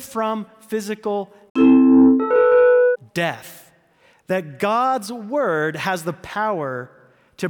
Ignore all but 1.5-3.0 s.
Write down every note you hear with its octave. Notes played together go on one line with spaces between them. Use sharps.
C4 E4 A4
A4
B4
A4
B4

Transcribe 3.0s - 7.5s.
death. That God's word has the power to